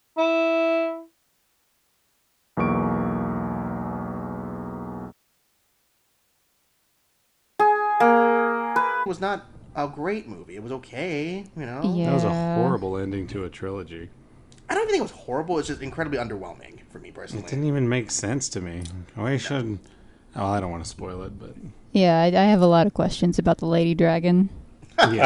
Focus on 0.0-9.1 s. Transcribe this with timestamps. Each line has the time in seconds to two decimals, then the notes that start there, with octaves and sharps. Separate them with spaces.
0.17 E4
2.57 B1 E2 A#3 C#6 D7
7.59 G#4
8.00 A#3
8.76 B4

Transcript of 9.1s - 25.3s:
was not a great movie. It was okay, you know. Yeah. That was a horrible ending to a trilogy. I don't even think it was horrible. It's just incredibly underwhelming for me personally. It didn't even make sense to me. Why should Oh, I don't want to spoil it, but Yeah, I, I have a lot of questions about the lady dragon. Yeah.